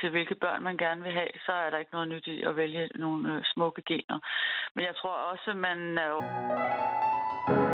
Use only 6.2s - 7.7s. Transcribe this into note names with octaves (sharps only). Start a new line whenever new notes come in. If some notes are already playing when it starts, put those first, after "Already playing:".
Already playing: B2 F#3 B3 G#5
D#5
E5
F#5
G#5
A5
A5
B5
B5
F#2 C#3 E3 G#3 B3 G#5